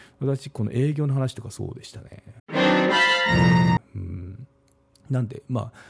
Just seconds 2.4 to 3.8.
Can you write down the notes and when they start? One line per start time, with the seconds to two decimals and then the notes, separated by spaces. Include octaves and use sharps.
2.52 D#3 E3 F#3 C4 D4
2.91 C5 F5 A5 B5 G6
3.25 C2 F2 A#2 A#5 A#6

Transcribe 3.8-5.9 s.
うん、なんでま